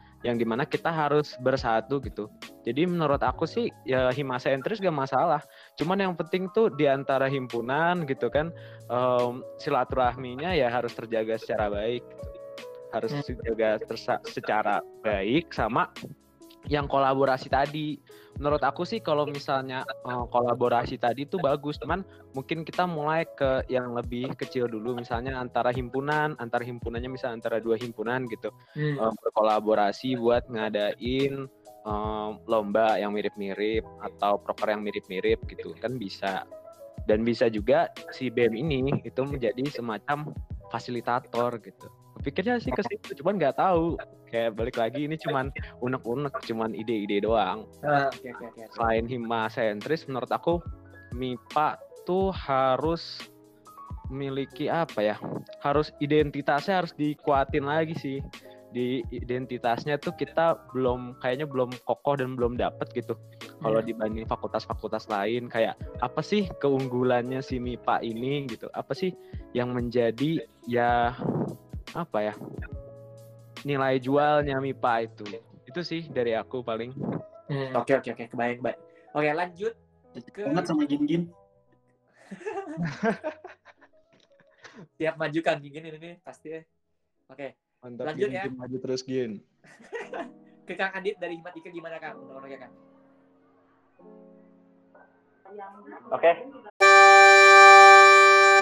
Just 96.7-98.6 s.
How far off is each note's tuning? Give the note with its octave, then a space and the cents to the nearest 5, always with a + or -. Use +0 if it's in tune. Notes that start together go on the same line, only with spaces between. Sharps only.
G4 +0 D5 +0 G5 +0